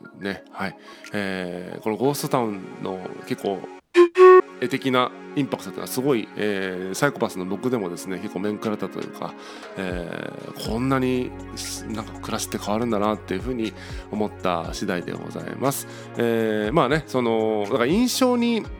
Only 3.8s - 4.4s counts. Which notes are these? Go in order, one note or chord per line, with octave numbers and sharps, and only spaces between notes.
F4
F#4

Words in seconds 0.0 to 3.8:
ね。はいえー、このゴーストタウンの結構